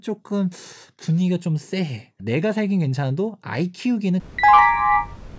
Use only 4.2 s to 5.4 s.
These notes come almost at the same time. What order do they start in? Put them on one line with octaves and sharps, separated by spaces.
B6 G#5 C6 D6 A#5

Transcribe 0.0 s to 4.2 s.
조금 분위기가 좀 쎄해. 내가 살긴 괜찮아도 아이 키우기는